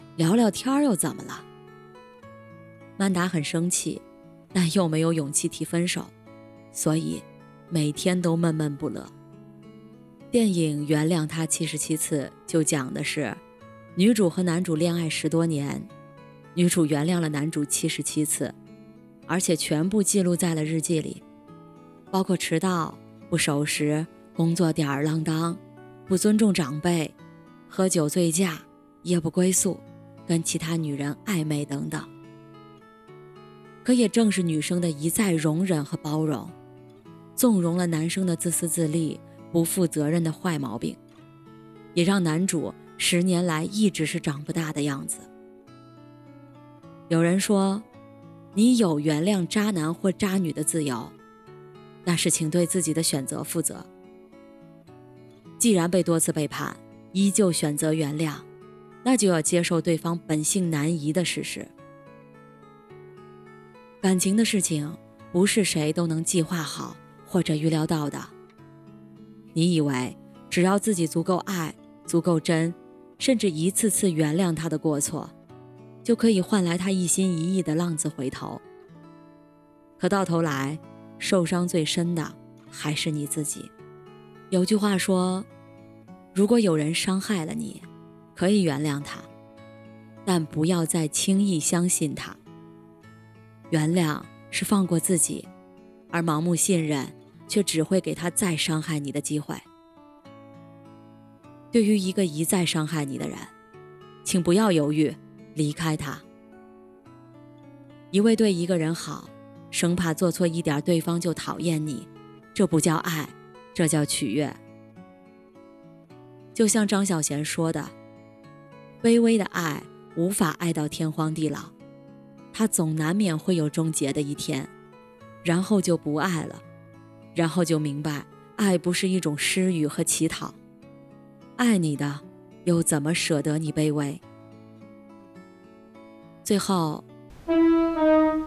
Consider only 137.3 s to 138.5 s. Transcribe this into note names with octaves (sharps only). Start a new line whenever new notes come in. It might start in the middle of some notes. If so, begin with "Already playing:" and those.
E4
D#4